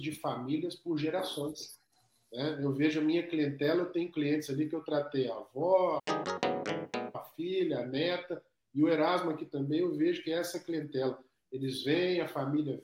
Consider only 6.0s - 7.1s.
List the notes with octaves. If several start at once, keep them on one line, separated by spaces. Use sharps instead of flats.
D3 E3 G3 D#4 G4 G#4
F#2 C#4 G#4 A#4
G#2 C#3 E3 F#3 A#3 B3
G#2 D3 E3
A#2 G#3 B3